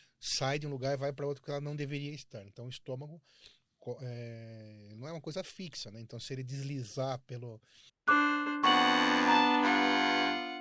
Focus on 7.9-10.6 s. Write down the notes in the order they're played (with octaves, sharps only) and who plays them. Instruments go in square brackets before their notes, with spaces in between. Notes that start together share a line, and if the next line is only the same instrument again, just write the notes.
[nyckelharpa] D4 C5 [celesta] D6 F#6
[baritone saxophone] F2 [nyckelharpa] B3 D4 [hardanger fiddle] F#5 [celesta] C#6 F#7
[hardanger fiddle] A5 [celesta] A#5
[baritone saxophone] G2 [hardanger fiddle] F4 F#5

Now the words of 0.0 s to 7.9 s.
sai de um lugar e vai para outro que ela não deveria estar. Então, o estômago é, não é uma coisa fixa, né? Então, se ele deslizar pelo